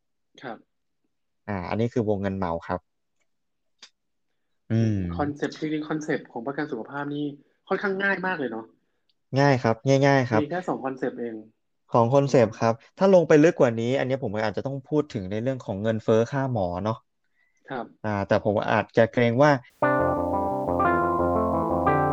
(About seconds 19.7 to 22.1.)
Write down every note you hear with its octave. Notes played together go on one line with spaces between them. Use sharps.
C3 D4
F2
F2
G3
C3
F2
G4
E3 F4
F2
F2
A3
E3
F2
D3 G4